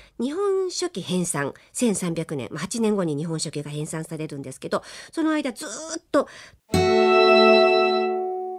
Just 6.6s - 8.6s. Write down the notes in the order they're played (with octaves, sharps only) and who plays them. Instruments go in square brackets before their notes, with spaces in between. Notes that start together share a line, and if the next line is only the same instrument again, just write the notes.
[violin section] A3 E5 E6 [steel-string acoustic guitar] F#4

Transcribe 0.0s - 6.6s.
日本書紀編纂1300年、8年後に日本書紀が編纂されるんですけど、その間ずっと